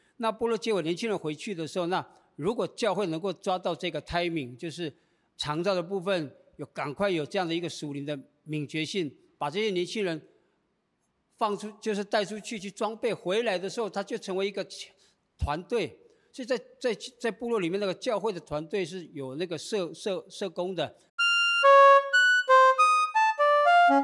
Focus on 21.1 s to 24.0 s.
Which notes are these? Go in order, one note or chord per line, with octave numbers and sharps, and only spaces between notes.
F6
C#5
F#6
C5
D#6
A5
D5
F5
C#4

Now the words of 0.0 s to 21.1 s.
那部落接轨，年轻人回去的时候，那如果教会能够抓到这个 timing，就是 长照的部分。有赶快有这样的一个属灵的敏捷性，把这些年轻人放出，就是带出去去装备，回来的时候他就成为一个团队。所以在在在部落里面，那个教会的团队是有那个社社社工的，